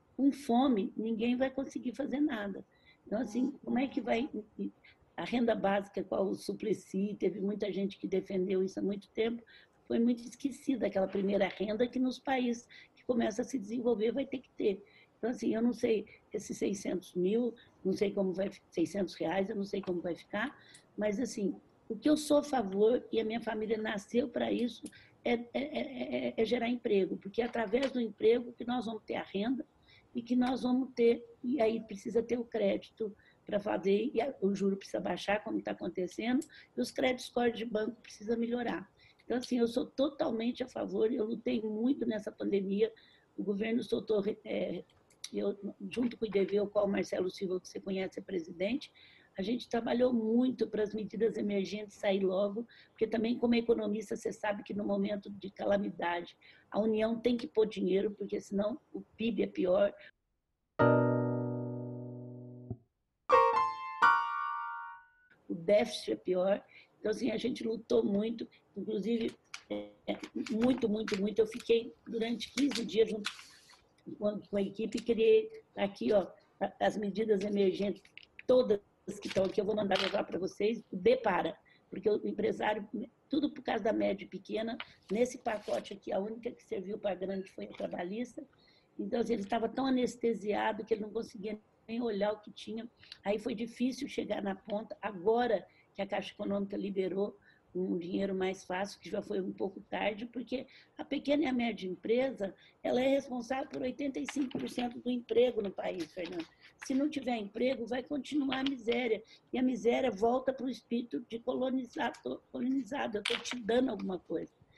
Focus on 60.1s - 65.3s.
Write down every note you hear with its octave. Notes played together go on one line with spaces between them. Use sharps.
B2 D4 A#4 D#5
A#4 C5 C#6 D6
A5 C6
A#5 B5 C#6 D6 F6 F#6